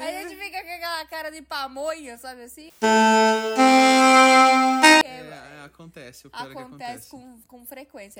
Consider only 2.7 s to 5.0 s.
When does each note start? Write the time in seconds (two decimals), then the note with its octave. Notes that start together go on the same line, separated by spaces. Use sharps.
2.83 A3
3.58 C4
4.83 D#4